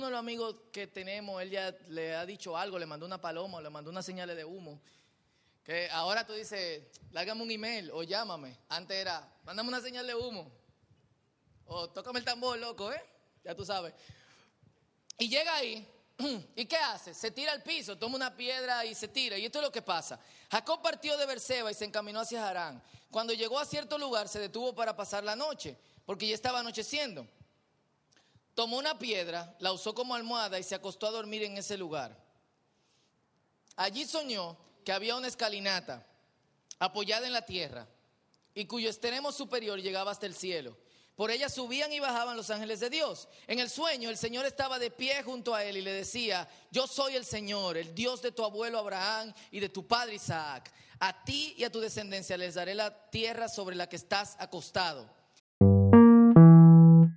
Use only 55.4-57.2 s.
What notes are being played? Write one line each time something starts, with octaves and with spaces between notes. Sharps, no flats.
G2
A#3
E3